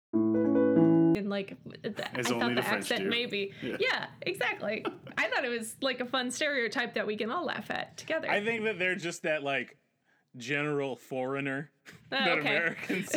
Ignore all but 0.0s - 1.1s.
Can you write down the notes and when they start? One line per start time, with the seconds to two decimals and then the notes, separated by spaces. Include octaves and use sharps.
0.13 A2
0.34 B4
0.44 C#4
0.55 B4
0.76 E3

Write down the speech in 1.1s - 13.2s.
and like th- I thought the the accent maybe. Yeah. Yeah. exactly. I thought it was like a fun stereotype that we can all laugh at together. I think that they're just that like general foreigner that Oh, okay. Americans